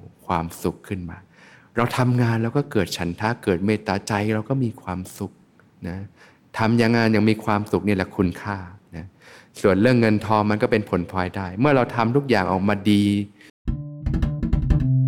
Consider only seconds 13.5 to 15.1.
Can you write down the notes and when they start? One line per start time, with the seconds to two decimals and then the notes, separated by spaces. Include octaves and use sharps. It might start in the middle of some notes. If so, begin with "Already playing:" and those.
13.68 D3
14.06 D3
14.14 E3
14.22 D3
14.43 E3
14.53 D3
14.62 C3
14.70 D3
14.80 C3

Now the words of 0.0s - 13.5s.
ความสุขขึ้นมาเราทำงานแล้วก็เกิดฉันทะเกิดเมตตาใจเราก็มีความสุขนะทำยังงานยังมีความสุขนี่แหละคุณค่านะส่วนเรื่องเงินทองมันก็เป็นผลพลอยได้ เมื่อเราทำทุกอย่างออกมาดี